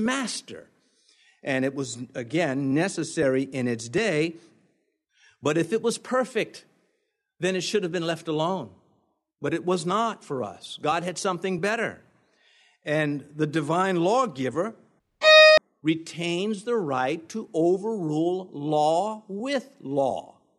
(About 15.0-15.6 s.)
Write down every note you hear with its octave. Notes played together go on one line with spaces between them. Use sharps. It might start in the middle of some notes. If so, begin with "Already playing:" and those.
D#5